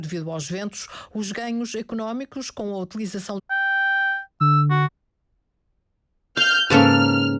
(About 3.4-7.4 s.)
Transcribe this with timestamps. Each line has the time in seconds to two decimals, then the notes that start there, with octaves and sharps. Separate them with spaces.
3.50 G5
4.41 D3 E6
4.70 F#4
6.37 F5 F6 G6
6.70 G#2 C#3 A#3 C#4 A4 B4 F6